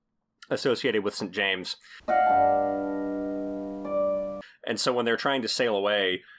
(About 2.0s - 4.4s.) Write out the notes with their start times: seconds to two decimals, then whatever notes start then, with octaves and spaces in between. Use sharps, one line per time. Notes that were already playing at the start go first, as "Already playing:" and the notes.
2.08 D#5 F5 F#5
2.26 G2 A5
3.85 D5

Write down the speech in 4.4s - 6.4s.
And so when they're trying to sail away,